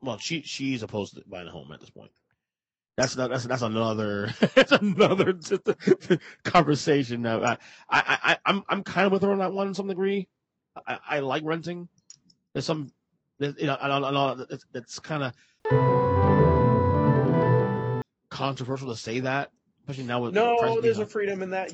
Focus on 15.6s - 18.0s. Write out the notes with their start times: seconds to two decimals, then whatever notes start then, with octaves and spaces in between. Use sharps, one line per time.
15.65 A4
15.70 C3 B4
15.88 F#3 C4
16.05 F#2
16.16 G4
16.22 D3 G3 C4 A4
16.38 E2 B4
16.56 B2 A3 C4
16.73 F#2
16.91 D3 A3 D4
17.07 C3 A4
17.16 G4
17.25 E3 B3
17.34 B4
17.42 B2 A4
17.59 G3 B3
17.77 B2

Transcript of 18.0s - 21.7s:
controversial to say that, especially now with No, there's a freedom in that.